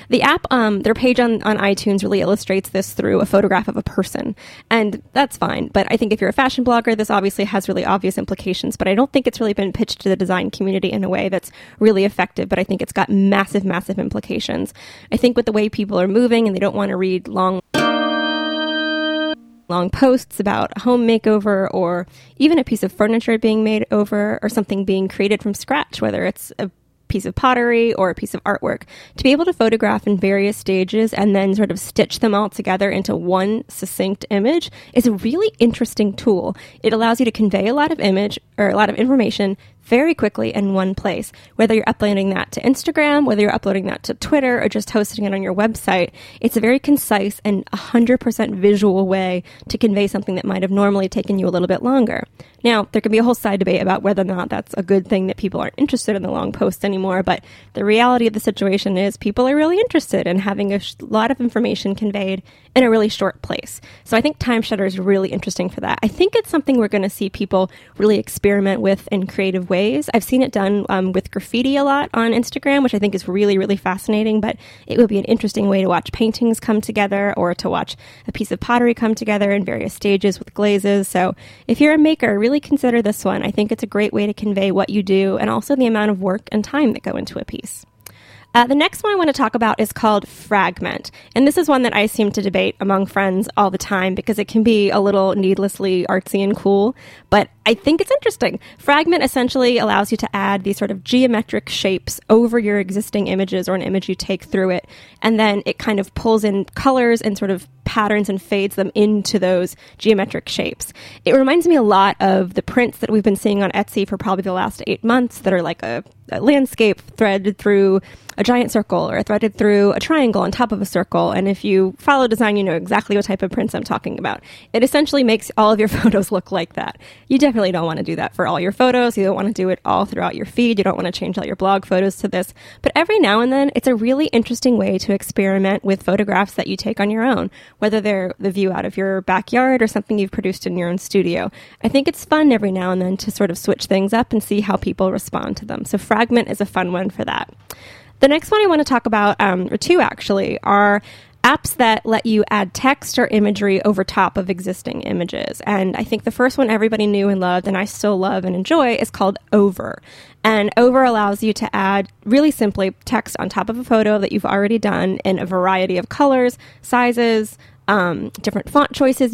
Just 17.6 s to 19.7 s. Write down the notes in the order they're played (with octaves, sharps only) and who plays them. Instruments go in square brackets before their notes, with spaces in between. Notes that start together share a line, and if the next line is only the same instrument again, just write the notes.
[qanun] A#3 D4 [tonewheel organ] D#4 G6